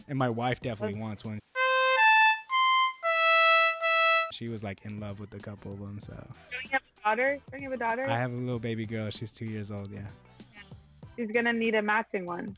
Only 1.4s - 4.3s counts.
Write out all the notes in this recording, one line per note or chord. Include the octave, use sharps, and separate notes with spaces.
C5
A5
C6
E5
E5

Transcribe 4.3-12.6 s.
She was like in love with a couple of them. So Don't you have a daughter? Don't you have a daughter? I have a little baby girl. She's two years old. Yeah, She's gonna need a matching one.